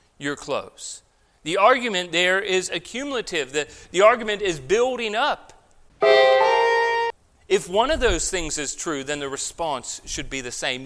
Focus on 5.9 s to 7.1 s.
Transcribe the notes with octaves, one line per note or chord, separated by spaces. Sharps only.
G4 G#4 C5 E5
A#4 A5